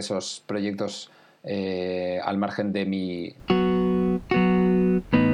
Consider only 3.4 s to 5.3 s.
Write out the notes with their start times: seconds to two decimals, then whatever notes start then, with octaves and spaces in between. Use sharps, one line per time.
3.50 F#3 B3 F#4
4.31 F#3 B3 F#4
5.13 A2 E3 B3 D#4